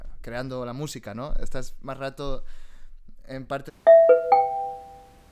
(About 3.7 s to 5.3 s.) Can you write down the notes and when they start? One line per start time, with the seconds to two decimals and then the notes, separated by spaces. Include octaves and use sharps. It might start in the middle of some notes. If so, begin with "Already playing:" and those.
3.87 E5
4.09 B4
4.32 G5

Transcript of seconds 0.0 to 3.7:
creando la música, ¿no? Estás más rato en parte